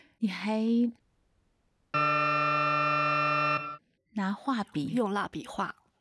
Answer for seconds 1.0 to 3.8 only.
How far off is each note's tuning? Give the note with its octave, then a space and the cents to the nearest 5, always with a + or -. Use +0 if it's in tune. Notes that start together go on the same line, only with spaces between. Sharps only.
D3 +0 D5 +45 E6 +40